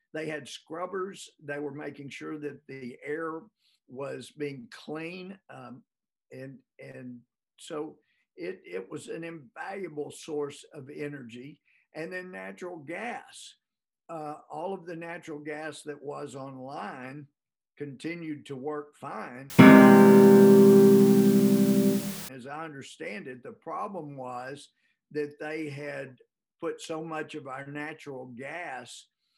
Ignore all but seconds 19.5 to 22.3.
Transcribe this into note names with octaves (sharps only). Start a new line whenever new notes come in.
C3 E3 G3 G#3 A#3